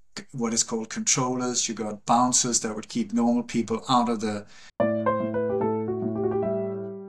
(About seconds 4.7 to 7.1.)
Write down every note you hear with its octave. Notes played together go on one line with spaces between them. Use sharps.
A2 D5
C5
A2
B4
G4
A2 A4
F#4
A2
G4
F#4
G4
G3 E5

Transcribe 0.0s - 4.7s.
what is called controllers. You got bouncers that would keep normal people out of the